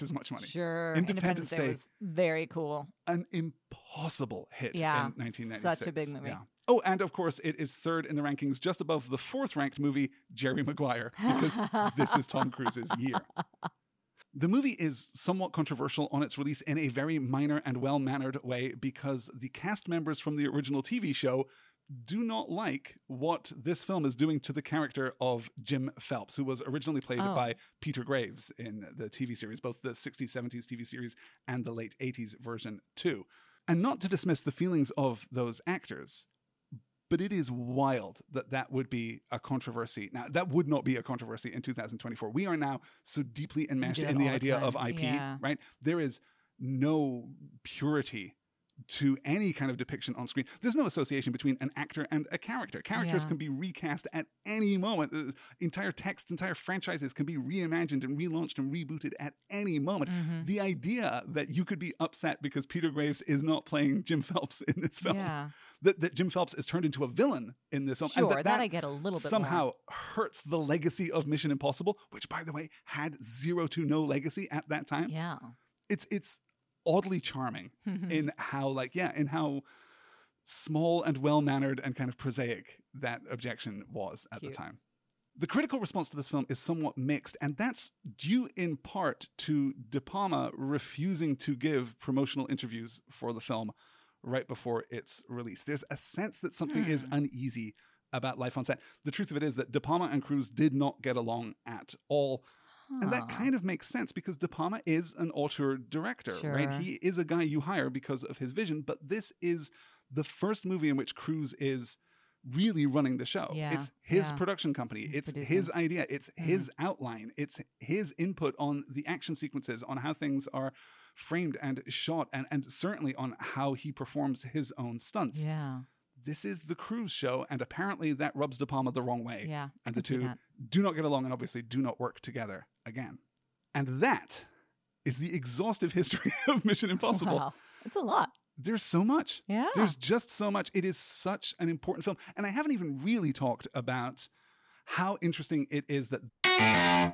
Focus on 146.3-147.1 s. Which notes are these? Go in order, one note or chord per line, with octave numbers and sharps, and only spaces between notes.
F#4
A2
F2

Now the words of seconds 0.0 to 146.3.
as much money. Sure. Independence Day. was very cool. An impossible hit Yeah, in 1996. such a big movie. Yeah. Oh, and of course, it is third in the rankings, just above the fourth ranked movie, Jerry Maguire, because this is Tom Cruise's year. The movie is somewhat controversial on its release in a very minor and well mannered way because the cast members from the original TV show do not like what this film is doing to the character of Jim Phelps, who was originally played Oh. by Peter Graves in the TV series, both the 60s, 70s TV series and the late 80s version too. And not to dismiss the feelings of those actors, but it is wild that that would be a controversy. Now, that would not be a controversy in 2024. We are now so deeply enmeshed in the idea of. IP, Yeah. right? There is no purity to any kind of depiction on screen. There's no association between an actor and a character. Characters Yeah. can be recast at any moment. Uh, entire texts, entire franchises can be reimagined and relaunched and rebooted at any moment. Mm-hmm. The idea that you could be upset because Peter Graves is not playing Jim Phelps in this film, Yeah. that, that Jim Phelps is turned into a villain in this film, Sure, and that I get a little bit somehow more. hurts the legacy of Mission Impossible, which, by the way, had zero to no legacy at that time Yeah. it's it's oddly charming mm-hmm. in how like yeah in how small and well mannered and kind of prosaic that objection was at Cute. the time. The critical response to this film is somewhat mixed, and that's due in part to De Palma refusing to give promotional interviews for the film right before its release. There's a sense that something is hmm. uneasy about life on set. The truth of it is that De Palma and Cruise did not get along at all. And that kind of makes sense because De Palma is an auteur director, right? He is a guy you hire because of his vision, but this is the first movie in which Cruise is really running the show. Yeah, It's his yeah. production company, it's producing. his idea, it's his outline, it's his input on the action sequences, on how things are framed and shot, and, and certainly on how he performs his own stunts. Yeah. This is the Cruise show, and apparently that rubs De Palma the wrong way Yeah, and the two do not get along and obviously do not work together again. And that is the exhaustive history of Mission Impossible. Wow. It's a lot. There's so much. Yeah. There's just so much. It is such an important film. And I haven't even really talked about how interesting it is that